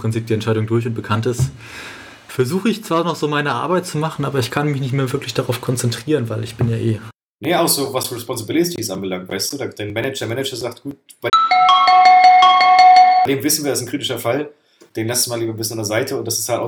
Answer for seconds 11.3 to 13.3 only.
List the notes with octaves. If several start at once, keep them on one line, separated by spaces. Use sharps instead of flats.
E6
F#5
C#6
F#5
F#5
F#5
C#6
F#5
F#5
F#5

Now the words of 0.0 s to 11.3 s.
Prinzip die Entscheidung durch und bekannt ist. Versuche ich zwar noch so meine Arbeit zu machen, aber ich kann mich nicht mehr wirklich darauf konzentrieren, weil ich bin ja eh. Nee, auch so, was Responsibilities anbelangt, weißt du, dein Manager, der Manager sagt, gut, bei